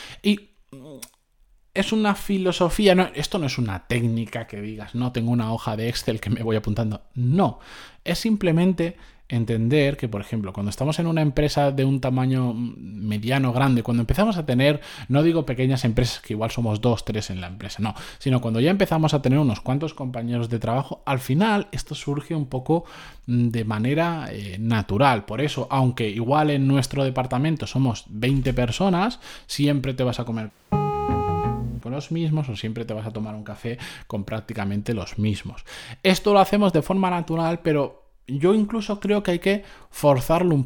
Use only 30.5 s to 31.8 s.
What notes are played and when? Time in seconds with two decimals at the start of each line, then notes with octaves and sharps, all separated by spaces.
30.72 G2 D3 G3 G#4
30.93 D2
31.08 E2 A2 C4
31.27 F#2 E3
31.43 A#1 B2 A3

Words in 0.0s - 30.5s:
Y mm, es una filosofía, no, esto no es una técnica que digas, no tengo una hoja de Excel que me voy apuntando, no, es simplemente entender que, por ejemplo, cuando estamos en una empresa de un tamaño mediano, grande, cuando empezamos a tener, no digo pequeñas empresas que igual somos dos, tres en la empresa, no, sino cuando ya empezamos a tener unos cuantos compañeros de trabajo, al final esto surge un poco mm, de manera eh, natural. Por eso, aunque igual en nuestro departamento somos 20 personas, siempre te vas a comer